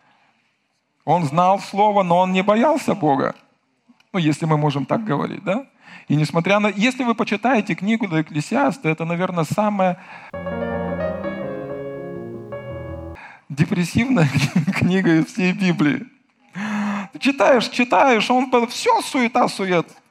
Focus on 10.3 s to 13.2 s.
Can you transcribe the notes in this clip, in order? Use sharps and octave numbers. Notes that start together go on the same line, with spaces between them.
F2 C#5
C#5
A#3
D5
F2 C#5
C4 C#5
D#5
G3 D5
E3 C#5
C#3 C5
C#3
C#5
C#3
F3
A#2
G#3
B2 C#5
E2
E2